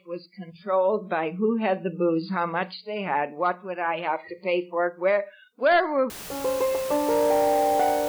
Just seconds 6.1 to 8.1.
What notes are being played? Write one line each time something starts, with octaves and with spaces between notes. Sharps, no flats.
C#4
C5
C5
E6
D4
A#4
G5
F#5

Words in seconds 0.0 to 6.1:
was controlled by who had the booze, how much they had, what would I have to pay for it, where, where were